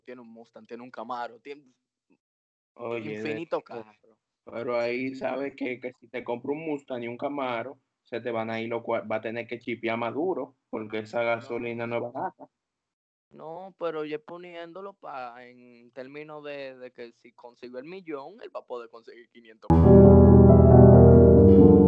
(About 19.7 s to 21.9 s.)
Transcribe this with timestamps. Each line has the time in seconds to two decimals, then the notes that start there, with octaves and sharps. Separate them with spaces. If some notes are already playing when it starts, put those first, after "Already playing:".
Already playing: E2 G#5
19.83 B2 G3
20.04 E2
20.26 B2 G3
20.49 E2 E5
20.70 B2 G3
20.93 E2 A#4
21.14 B2 G3
21.36 G2 A#4
21.58 D3 F3 A4